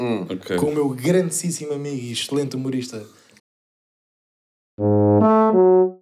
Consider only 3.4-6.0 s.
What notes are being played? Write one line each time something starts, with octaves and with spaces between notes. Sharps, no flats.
G#2
A3
F#3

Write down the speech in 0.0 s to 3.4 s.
Ok. com o meu grandíssimo amigo e excelente humorista,